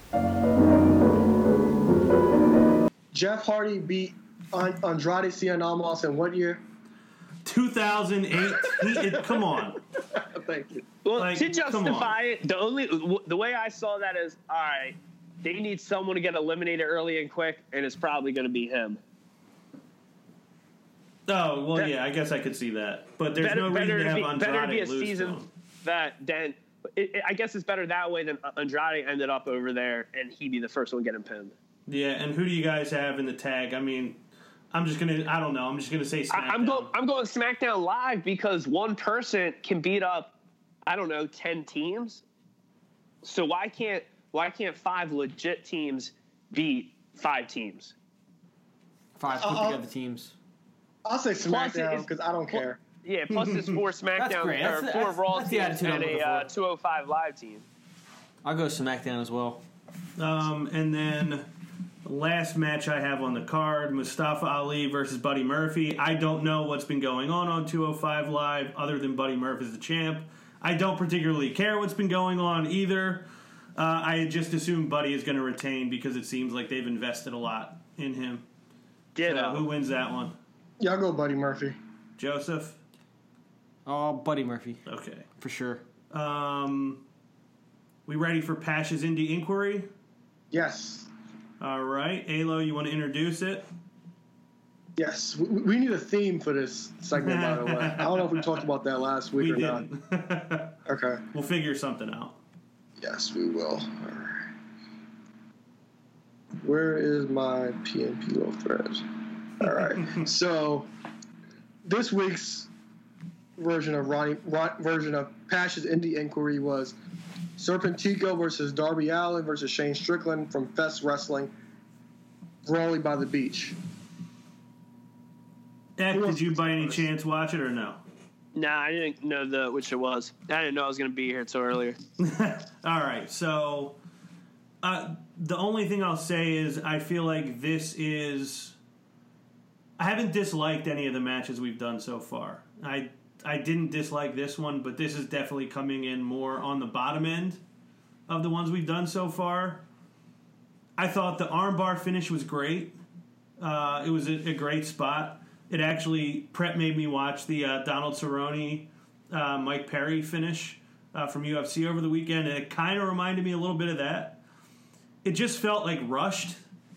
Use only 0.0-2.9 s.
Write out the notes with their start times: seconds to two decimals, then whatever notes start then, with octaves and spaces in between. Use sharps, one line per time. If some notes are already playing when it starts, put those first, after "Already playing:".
0.13 F#1 D5 F5
0.43 B4 D#5
0.57 F#2 D#3 G#3 B3
0.63 D#5
0.71 A#4 D5
1.00 D2 G#4 B4
1.44 D3 G#3 G#4 B4
1.87 F2 F#4 A#4
2.09 G#4 B4
2.31 D#3 A#3 A#4 D5
2.53 B4 D#5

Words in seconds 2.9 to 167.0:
Jeff Hardy beat An- Andrade Cien Almas in what year? 2008. he, it, come on. Oh, thank you. Well, Like, to justify it, the only w- the way I saw that is, all right, they need someone to get eliminated early and quick, and it's probably going to be him. Oh well, That- yeah. I guess I could see that, but there's better, no reason to to have be, Andrade better to be a lose season him. that then. It, it- I guess it's better that way than uh, Andrade ended up over there and he'd be the first one getting pinned. Yeah, and who do you guys have in the tag? I mean, I'm just gonna. I don't know. I'm just gonna say SmackDown. I, I'm going. I'm going SmackDown Live because one person can beat up, I don't know, ten teams. So why can't why can't five legit teams beat five teams? Five put Uh-uh. together teams. I'll say SmackDown because I don't care. Yeah. Plus, it's four SmackDown great. or That's- four that's- Raw that's the teams and a looking uh, for. 205 Live team. I'll go SmackDown as well. Um, and then the last match I have on the card: Mustafa Ali versus Buddy Murphy. I don't know what's been going on on 205 Live other than Buddy Murphy is the champ. I don't particularly care what's been going on either. Uh, I just assume Buddy is going to retain because it seems like they've invested a lot in him. Get So out. who wins that one? Yeah, I'll go Buddy Murphy. Joseph. Oh, Buddy Murphy Okay. for sure. Um, we ready for Pash's Indie Inquiry? Yes. All right, Alo, you want to introduce it? Yes. We, we need a theme for this segment, by the way. I don't know if we talked about that last week We or didn't. not. Okay. we'll figure something out. Yes, we will. All right. Where is my PNP little thread? All right. so this week's version of Ronnie Ron, version of Pash's Indie Inquiry was Serpentico versus Darby Allin versus Shane Strickland from Fest Wrestling, Brawley by the Beach. Eck, did you by any chance watch it or no? Nah, I didn't know the which it was. I didn't know I was going to be here so earlier. All right, so uh, the only thing I'll say is I feel like this is. I haven't disliked any of the matches we've done so far. I I didn't dislike this one, but this is definitely coming in more on the bottom end of the ones we've done so far. I thought the armbar finish was great. Uh, it was a, a great spot. It actually prep made me watch the uh, Donald Cerrone, uh, Mike Perry finish uh, from UFC over the weekend, and it kind of reminded me a little bit of that. It just felt like rushed.